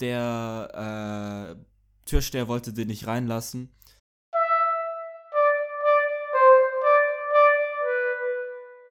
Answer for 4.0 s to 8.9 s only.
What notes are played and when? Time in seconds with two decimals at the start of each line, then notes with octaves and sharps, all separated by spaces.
4.35 E5
5.34 D5
5.84 D5
6.33 C5
6.83 D5
7.33 D5
7.83 B4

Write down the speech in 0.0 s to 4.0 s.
der äh, Türsteher wollte den nicht reinlassen.